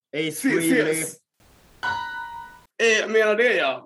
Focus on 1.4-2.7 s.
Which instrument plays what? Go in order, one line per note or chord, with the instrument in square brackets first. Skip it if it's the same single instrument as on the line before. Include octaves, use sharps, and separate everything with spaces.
[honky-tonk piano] A#5 B5 F#6